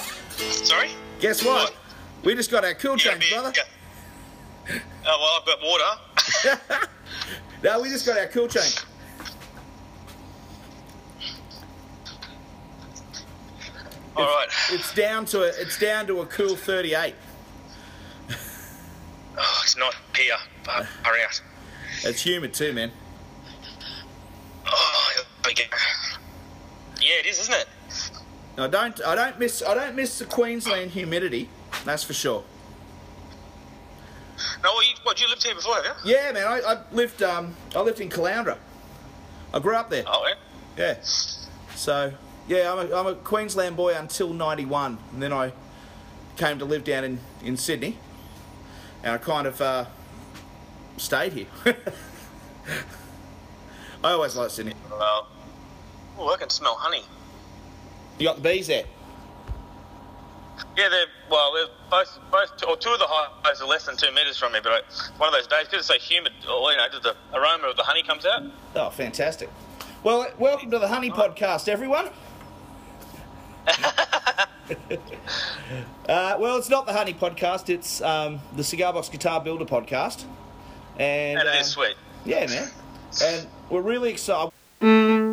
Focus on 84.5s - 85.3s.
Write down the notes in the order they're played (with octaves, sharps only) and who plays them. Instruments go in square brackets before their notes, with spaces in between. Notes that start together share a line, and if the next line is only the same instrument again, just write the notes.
[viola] A3